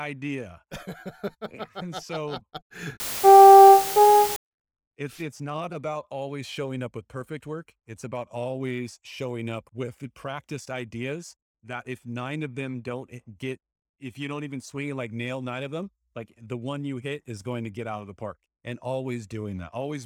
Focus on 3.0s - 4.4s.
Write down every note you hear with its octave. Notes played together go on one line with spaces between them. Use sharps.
G4
G#4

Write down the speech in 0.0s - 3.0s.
idea. and so